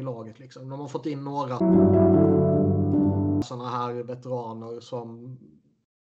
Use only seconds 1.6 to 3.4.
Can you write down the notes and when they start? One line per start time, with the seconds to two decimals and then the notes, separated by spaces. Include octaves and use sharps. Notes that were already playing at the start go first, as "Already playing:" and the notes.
Already playing: F#3 E4 F#4
1.73 G2 E4
1.93 E4
2.14 D3 E4
2.53 G2
2.93 G2 D4